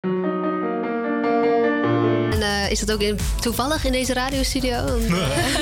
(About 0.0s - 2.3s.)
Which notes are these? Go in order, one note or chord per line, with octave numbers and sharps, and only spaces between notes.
F#3
D#4
D#4
A#3
A#3
D4
A#3
A#3
D4
A#2
A3